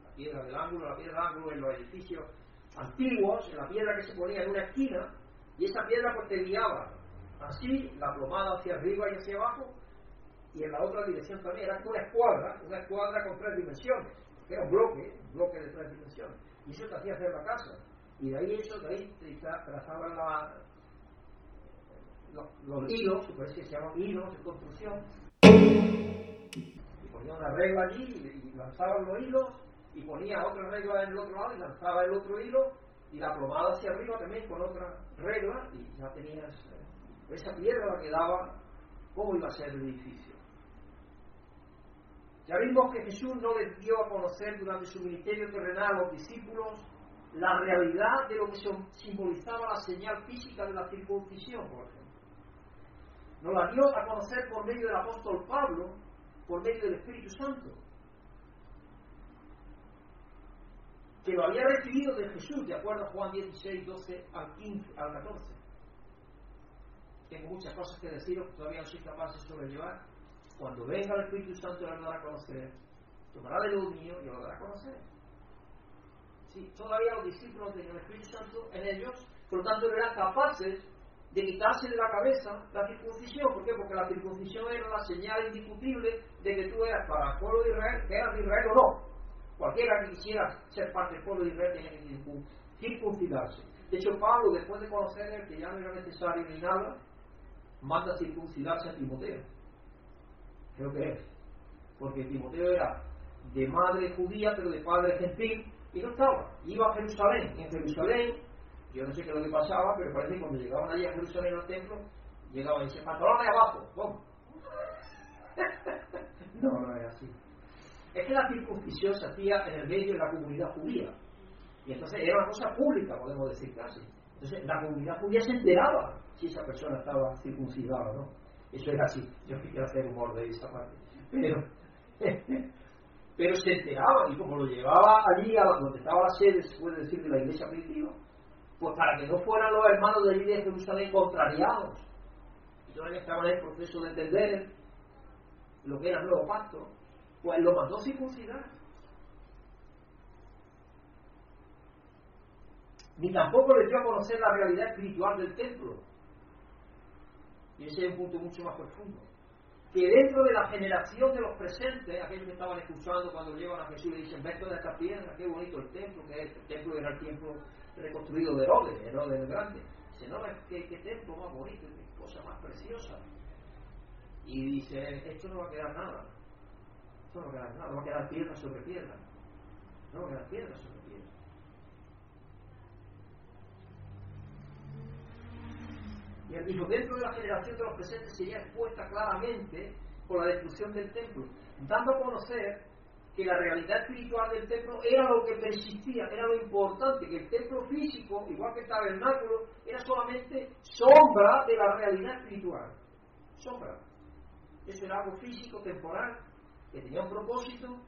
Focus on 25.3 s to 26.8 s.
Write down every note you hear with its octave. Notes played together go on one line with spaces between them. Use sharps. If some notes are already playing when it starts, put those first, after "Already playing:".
F#2 C#3 G#3 A3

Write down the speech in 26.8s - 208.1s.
y ponía una regla allí y, lanzaban los hilos, y ponía otra regla en el otro lado y lanzaba el otro hilo, y la plomada hacia arriba también con otra regla, y ya tenías eh, esa piedra que daba cómo iba a ser el edificio. Ya vimos que Jesús no les dio a conocer durante su ministerio terrenal a los discípulos la realidad de lo que simbolizaba la señal física de la circuncisión, por ejemplo. Nos la dio a conocer por medio del apóstol Pablo, por medio del Espíritu Santo, que lo había recibido de Jesús, de acuerdo a Juan 16, 12 al, 15, al 14. Tengo muchas cosas que deciros que todavía no soy capaz de sobrellevar, cuando venga el Espíritu Santo, lo dará a conocer. Tomará de lo mío y lo dará a conocer. Sí, todavía los discípulos tenían el Espíritu Santo en ellos, por lo tanto eran capaces de quitarse de la cabeza la circuncisión. ¿Por qué? Porque la circuncisión era la señal indiscutible de que tú eras para el pueblo de Israel, que eras de Israel o no. Cualquiera que quisiera ser parte del pueblo de Israel tenía que circuncidarse. De hecho, Pablo, después de conocer que ya no era necesario ni nada, manda circuncidarse a Timoteo creo que es, porque Timoteo era de madre judía pero de padre gentil y no estaba, iba a Jerusalén, en Jerusalén, yo no sé qué es lo que pasaba, pero parece que cuando llegaban allí a Jerusalén al templo, llegaban y decían, pantalón de abajo, ¿cómo? no, no es así. Es que la circuncisión se hacía en el medio de la comunidad judía. Y entonces era una cosa pública, podemos decir casi. Entonces la comunidad judía se enteraba si esa persona estaba circuncidada o no. Eso era así. Yo quisiera hacer humor de esa parte. Pero, pero se enteraba y como lo llevaba allí a donde estaba la sede, se puede decir, de la iglesia primitiva, pues para que no fueran los hermanos de allí de Jerusalén contrariados. Y todavía estaban en el proceso de entender lo que era el nuevo pacto, pues lo mandó circuncidar. Ni tampoco les dio a conocer la realidad espiritual del templo. Y ese es un punto mucho más profundo. Que dentro de la generación de los presentes, aquellos que estaban escuchando cuando llegan a Jesús le dicen, ven toda esta piedra, qué bonito el templo que es. El templo era el templo reconstruido de Herodes, Herodes el Grande. Dice, no, qué, qué templo más bonito, qué cosa más preciosa. Y dice, esto no va a quedar nada. Esto no va a quedar nada, va a quedar piedra sobre piedra. No va a quedar piedra sobre piedra. Y él dijo, dentro de la generación de los presentes sería expuesta claramente por la destrucción del templo, dando a conocer que la realidad espiritual del templo era lo que persistía, era lo importante, que el templo físico, igual que el tabernáculo, era solamente sombra de la realidad espiritual. Sombra. Eso era algo físico, temporal, que tenía un propósito,